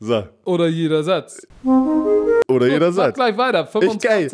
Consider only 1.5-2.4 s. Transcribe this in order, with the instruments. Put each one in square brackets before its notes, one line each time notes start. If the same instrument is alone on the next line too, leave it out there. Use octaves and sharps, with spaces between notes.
[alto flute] C4
D#4
G#4
A#4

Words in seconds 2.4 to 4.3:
Oder So, jeder Satz. gleich weiter, Ich, 25.